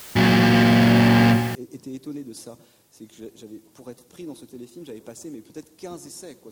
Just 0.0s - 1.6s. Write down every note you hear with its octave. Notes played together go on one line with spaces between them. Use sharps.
A#2 F#3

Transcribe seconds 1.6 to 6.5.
Été étonné de ça. C'est que j'avais, pour être pris dans ce téléfilm, j'avais passé mais peut-être 15 essais, quoi.